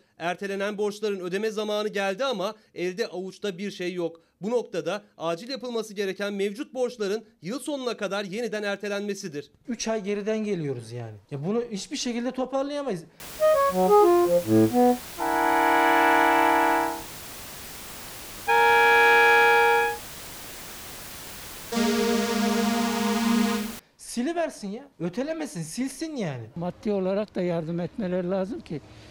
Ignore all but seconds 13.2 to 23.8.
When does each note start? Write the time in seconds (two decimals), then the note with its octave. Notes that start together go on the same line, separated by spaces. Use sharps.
13.41 D#5
13.55 C#5
13.71 F#3
13.89 G#4
14.03 F4
14.25 F3
14.44 A2
14.71 B3
15.19 D4 E4 A#4 F#5 G#5 A5
18.49 A#4 G#5
21.72 G#3 A#3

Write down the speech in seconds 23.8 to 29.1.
Siliversin ya. Ötelemesin, silsin yani. Maddi olarak da yardım etmeleri lazım ki